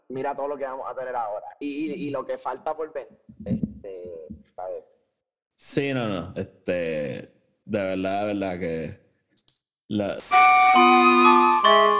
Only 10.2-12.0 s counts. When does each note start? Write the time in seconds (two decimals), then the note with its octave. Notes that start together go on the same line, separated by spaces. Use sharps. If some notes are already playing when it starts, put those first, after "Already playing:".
10.32 F#5 D6
10.76 B3 F4 C6 D#6 D7
11.25 A5 D6
11.64 G#3 G#4 E5 C6 C#6 A6